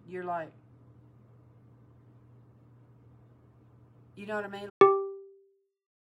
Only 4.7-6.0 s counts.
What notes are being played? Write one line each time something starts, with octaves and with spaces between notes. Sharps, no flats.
G4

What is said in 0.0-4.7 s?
You're like, you know what I mean?